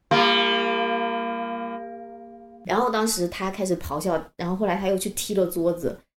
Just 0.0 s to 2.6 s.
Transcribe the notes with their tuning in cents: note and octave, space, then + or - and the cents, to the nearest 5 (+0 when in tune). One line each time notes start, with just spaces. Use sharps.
G3 +40 A#3 +0 F4 -20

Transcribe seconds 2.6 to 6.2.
然后当时他开始咆哮，然后后来他又去踢了桌子，